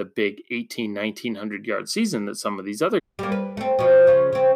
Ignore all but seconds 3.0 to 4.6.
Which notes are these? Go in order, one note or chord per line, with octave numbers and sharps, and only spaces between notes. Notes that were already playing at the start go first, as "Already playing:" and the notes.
G3 A#3
B4
A3 C4
B2 F3
C#3 F4
C#3 C4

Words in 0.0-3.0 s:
the big 18 1900 yard season that some of these other